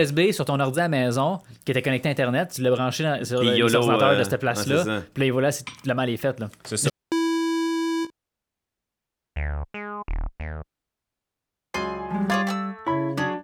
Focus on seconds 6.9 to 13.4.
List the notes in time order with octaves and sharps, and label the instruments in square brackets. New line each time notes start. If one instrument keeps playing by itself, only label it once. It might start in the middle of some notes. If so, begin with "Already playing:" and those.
[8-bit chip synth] E4
[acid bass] D2
G#3
D#1
D#2
[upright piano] C#2 F#3 C7 [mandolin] D5 G#5 C6
[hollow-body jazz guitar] F3 G#3 [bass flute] G3
[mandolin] F4 G#4 C#5 [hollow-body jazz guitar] F5 [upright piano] D6 G#6 A6
[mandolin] A3 G#5 E6
[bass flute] C#3 [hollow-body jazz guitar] E4 [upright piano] C#5 B5
[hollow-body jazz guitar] F#3 [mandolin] C#4 G#4 [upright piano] D4